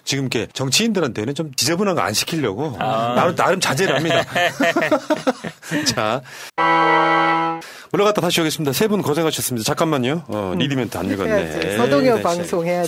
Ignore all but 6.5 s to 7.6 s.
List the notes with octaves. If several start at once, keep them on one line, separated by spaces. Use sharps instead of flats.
E3 B4 C#5 G5
A#4 D#5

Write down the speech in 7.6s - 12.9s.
물러갔다 다시 오겠습니다. 세 분 고생하셨습니다. 잠깐만요. 어, 리드멘트 안 읽었네. 서동현 네, 방송 해야지.